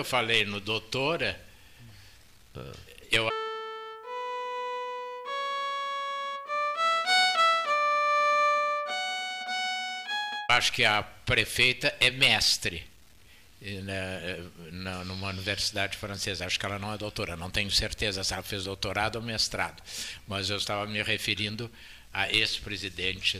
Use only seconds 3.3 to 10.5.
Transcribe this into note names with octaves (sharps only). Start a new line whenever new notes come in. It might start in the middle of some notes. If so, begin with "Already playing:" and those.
Already playing: A4
B4
C#5
D5
E5
F#5
E5
D5
F#5
F#5
G#5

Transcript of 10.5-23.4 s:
acho que a prefeita é mestre né, na, numa universidade francesa. Acho que ela não é doutora, não tenho certeza se ela fez doutorado ou mestrado. Mas eu estava me referindo a ex-presidente